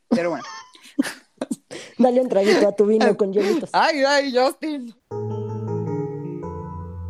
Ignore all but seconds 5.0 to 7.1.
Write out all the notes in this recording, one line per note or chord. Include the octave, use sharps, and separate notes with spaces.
A2 G#4 A#4
G#3 A4
A2 A4
E3 G#4 A#4
D3 G#4 A#4
D3
F3
F2 A4 B4
F2
F2